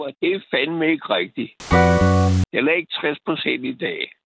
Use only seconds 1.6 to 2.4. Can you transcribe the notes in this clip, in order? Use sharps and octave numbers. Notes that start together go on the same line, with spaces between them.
F2 F#4 B4 D5 F#5
F#2